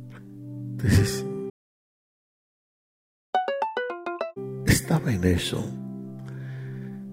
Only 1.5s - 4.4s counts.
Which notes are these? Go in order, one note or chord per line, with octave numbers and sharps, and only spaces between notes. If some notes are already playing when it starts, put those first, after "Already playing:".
F#5
C#5
A5
B4
F4
F4
E5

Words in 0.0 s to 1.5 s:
Entonces,